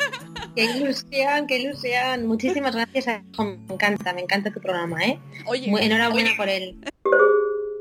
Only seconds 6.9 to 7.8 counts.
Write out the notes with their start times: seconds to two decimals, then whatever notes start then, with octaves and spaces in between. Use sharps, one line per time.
7.05 G4
7.12 C5
7.19 G#4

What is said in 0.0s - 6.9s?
Qué ilusión, qué ilusión. Muchísimas gracias. Me encanta, me encanta tu programa, ¿eh? Oye, Muy- enhorabuena oye, por él.